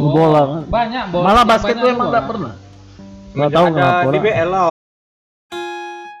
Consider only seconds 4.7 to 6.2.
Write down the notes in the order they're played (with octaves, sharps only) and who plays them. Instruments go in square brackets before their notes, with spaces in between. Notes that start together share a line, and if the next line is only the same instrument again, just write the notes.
[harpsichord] F4 [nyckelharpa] G#5